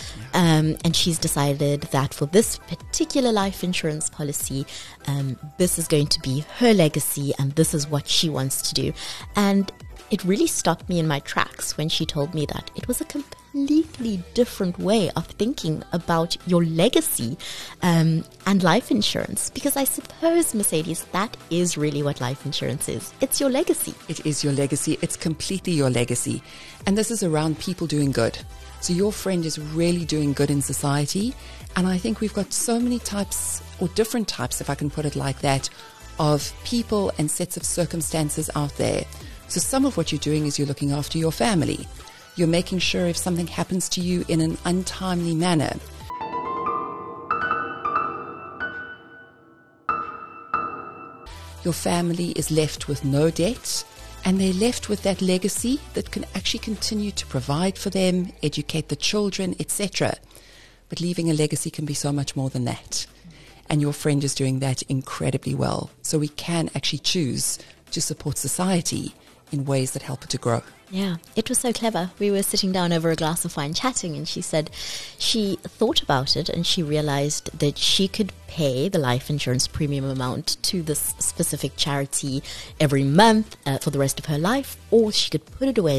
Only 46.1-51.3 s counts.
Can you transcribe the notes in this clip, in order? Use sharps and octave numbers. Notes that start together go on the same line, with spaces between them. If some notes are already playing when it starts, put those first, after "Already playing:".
Already playing: B5
A5
B5
C6
C6
D6
E6
F#6
E6
D6
E6
F#6
E6
E6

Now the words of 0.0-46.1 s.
Um, and she's decided that for this particular life insurance policy, um, this is going to be her legacy and this is what she wants to do. And it really stopped me in my tracks when she told me that it was a completely different way of thinking about your legacy um, and life insurance. Because I suppose, Mercedes, that is really what life insurance is it's your legacy. It is your legacy. It's completely your legacy. And this is around people doing good. So your friend is really doing good in society. And I think we've got so many types, or different types, if I can put it like that, of people and sets of circumstances out there. So some of what you're doing is you're looking after your family. You're making sure if something happens to you in an untimely manner,